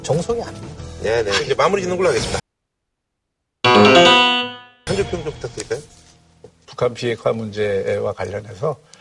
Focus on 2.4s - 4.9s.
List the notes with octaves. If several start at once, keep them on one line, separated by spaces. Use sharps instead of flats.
B2
G#2
C3
F3
B3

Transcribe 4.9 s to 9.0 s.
한줄 평좀 부탁드릴까요? 북한 비핵화 문제와 관련해서